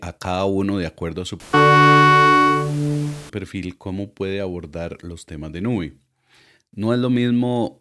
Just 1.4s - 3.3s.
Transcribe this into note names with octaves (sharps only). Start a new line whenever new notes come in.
D3 F#4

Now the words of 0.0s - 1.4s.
a cada uno, de acuerdo a su